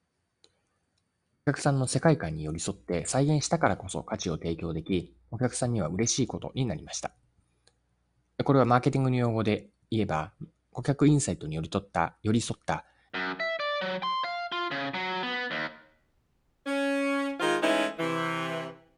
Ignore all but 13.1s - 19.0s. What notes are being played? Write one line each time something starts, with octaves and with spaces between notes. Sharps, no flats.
F#2
E5
D5
F#3
C6
F5
F4
C#3
F#3
B3
D#2
C#4
D#3 G#3 F4
E3 G#3 A3 C#4 D#4 E4
C3 E3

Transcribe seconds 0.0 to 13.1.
お客さんの世界観に寄り添って再現したからこそ価値を提供でき、お客さんには嬉しいことになりました。これはマーケティングの用語で言えば、顧客インサイトに寄り添った、寄り添った